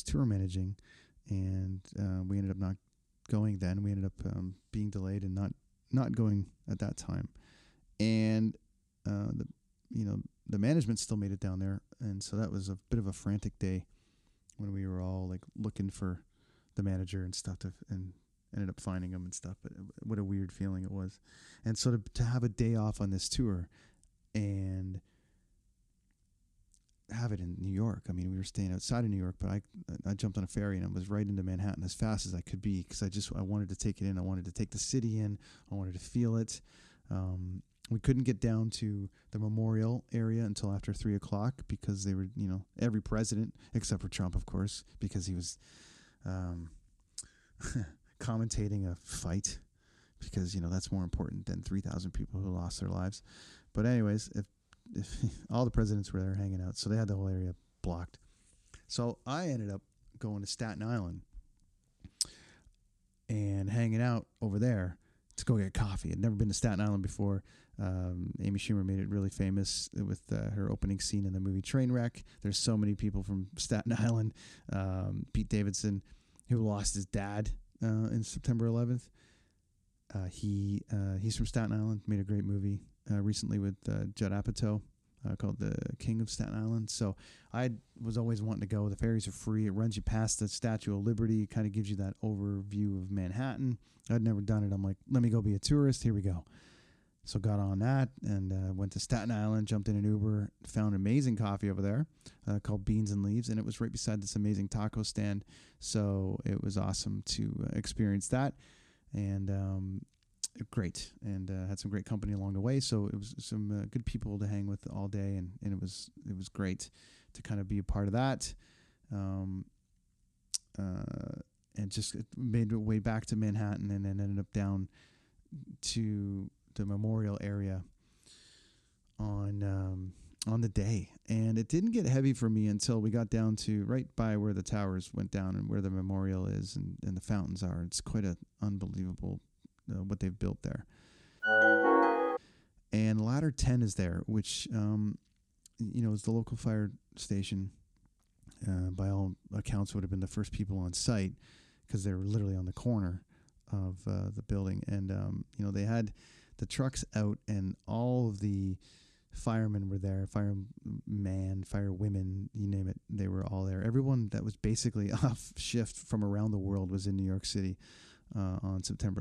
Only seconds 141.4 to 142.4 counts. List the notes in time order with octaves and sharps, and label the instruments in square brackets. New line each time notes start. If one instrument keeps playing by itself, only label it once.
[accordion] A2 F#6
[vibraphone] E4 B4 G5
[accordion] A#3 C#4 F#4
[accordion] G#4 G#5 [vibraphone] B4 G5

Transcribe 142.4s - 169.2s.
and Ladder Ten is there, which um, you know is the local fire station. Uh, by all accounts, would have been the first people on site because they were literally on the corner of uh, the building, and um, you know they had the trucks out, and all of the firemen were there, fireman, firewomen, you name it, they were all there. Everyone that was basically off shift from around the world was in New York City uh, on September